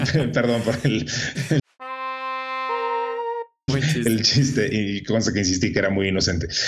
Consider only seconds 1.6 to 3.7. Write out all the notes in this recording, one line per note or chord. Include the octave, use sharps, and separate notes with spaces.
C4 C6
A#4 A#5